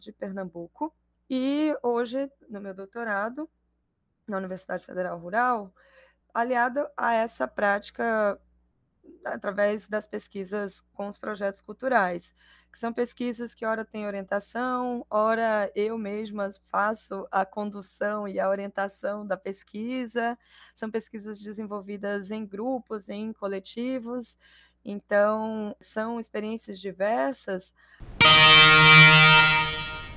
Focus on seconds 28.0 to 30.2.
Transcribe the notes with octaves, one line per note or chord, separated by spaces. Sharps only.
A#4 D#5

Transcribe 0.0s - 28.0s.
de Pernambuco, e hoje no meu doutorado, na Universidade Federal Rural, aliado a essa prática através das pesquisas com os projetos culturais, que são pesquisas que ora tem orientação, ora eu mesma faço a condução e a orientação da pesquisa. São pesquisas desenvolvidas em grupos, em coletivos. Então, são experiências diversas,